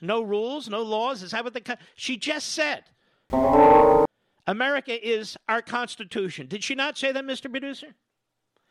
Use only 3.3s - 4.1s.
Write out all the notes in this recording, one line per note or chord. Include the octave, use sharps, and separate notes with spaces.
C3
C#3
D3
D#3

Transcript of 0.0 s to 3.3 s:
No rules? No laws? Is that what the. She just said